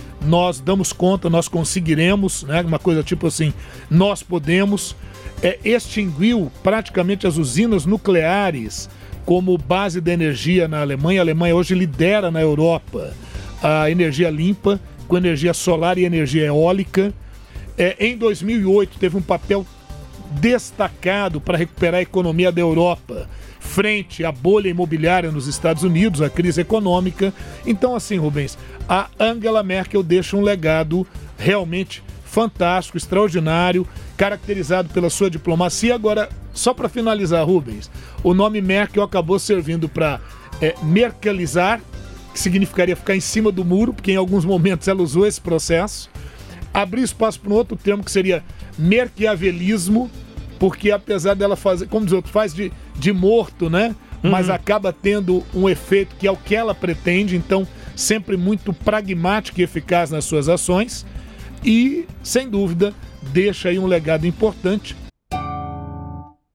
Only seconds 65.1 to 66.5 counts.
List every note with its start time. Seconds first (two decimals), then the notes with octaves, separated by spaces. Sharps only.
65.32 E2 G#2 C#3 D4 F#5 G5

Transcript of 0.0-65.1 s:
nós damos conta, nós conseguiremos, né, uma coisa tipo assim, nós podemos é, extinguiu praticamente as usinas nucleares como base da energia na Alemanha. A Alemanha hoje lidera na Europa a energia limpa, com energia solar e energia eólica. É, em 2008, teve um papel destacado para recuperar a economia da Europa frente à bolha imobiliária nos Estados Unidos, a crise econômica. Então, assim, Rubens, a Angela Merkel deixa um legado realmente fantástico, extraordinário caracterizado pela sua diplomacia. Agora, só para finalizar, Rubens, o nome Merkel acabou servindo para é, merkelizar, que significaria ficar em cima do muro, porque em alguns momentos ela usou esse processo. Abrir espaço para um outro termo que seria merquiavelismo, porque apesar dela fazer, como diz outro, faz de, de morto, né? Uhum. Mas acaba tendo um efeito que é o que ela pretende, então sempre muito pragmática e eficaz nas suas ações. E, sem dúvida, deixa aí um legado importante.